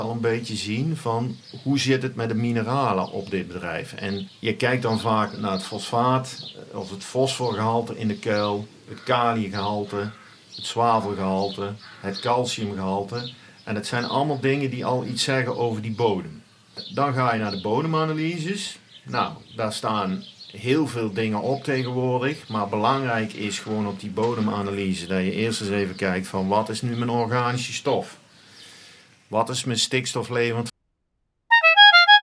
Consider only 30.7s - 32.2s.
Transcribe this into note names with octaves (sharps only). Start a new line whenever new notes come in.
A#5
E5
G#5
F5
G#5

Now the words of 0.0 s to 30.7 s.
al een beetje zien van hoe zit het met de mineralen op dit bedrijf. En je kijkt dan vaak naar het fosfaat, of het fosforgehalte in de kuil, het kaliumgehalte, het zwavelgehalte, het calciumgehalte. En dat zijn allemaal dingen die al iets zeggen over die bodem. Dan ga je naar de bodemanalyses. Nou, daar staan heel veel dingen op tegenwoordig. Maar belangrijk is gewoon op die bodemanalyse dat je eerst eens even kijkt van wat is nu mijn organische stof? Wat is mijn stikstoflevend